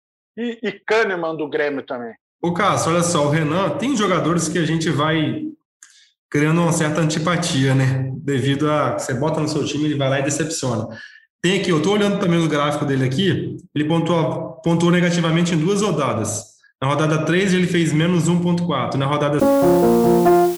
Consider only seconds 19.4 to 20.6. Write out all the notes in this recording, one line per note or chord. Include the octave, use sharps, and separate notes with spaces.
C#4
F3
A#3
F3
F4